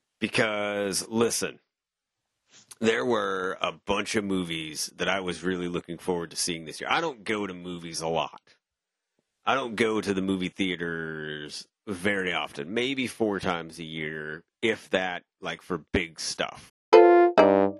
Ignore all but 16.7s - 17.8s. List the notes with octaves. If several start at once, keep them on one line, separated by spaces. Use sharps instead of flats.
F4 A4 B4 C5
G2 D#4 D5